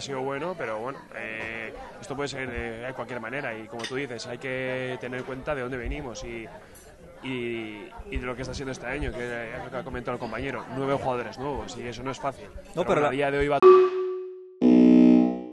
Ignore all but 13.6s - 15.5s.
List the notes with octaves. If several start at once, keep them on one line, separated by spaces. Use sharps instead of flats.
F#4
B1